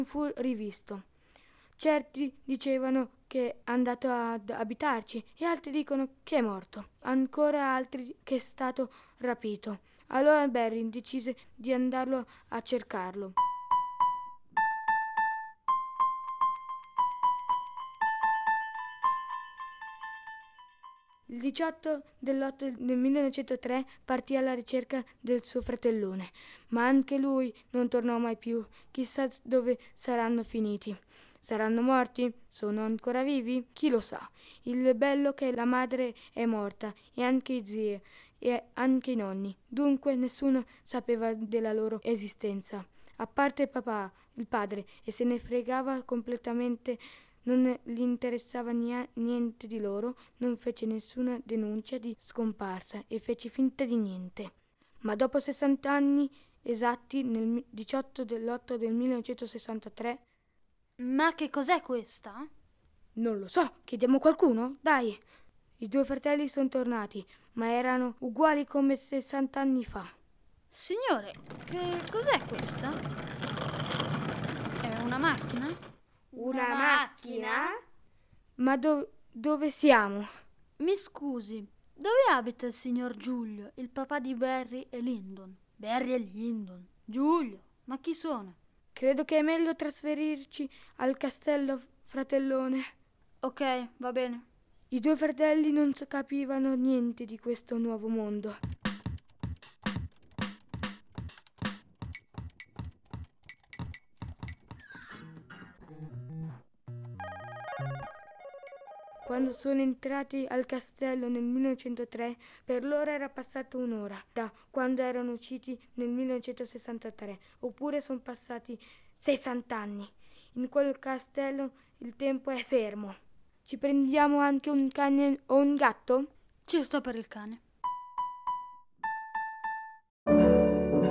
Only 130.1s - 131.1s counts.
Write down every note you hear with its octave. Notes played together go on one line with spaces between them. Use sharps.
D2 D3 F#3 D4 D5
B4
D3 F#3 B3 D4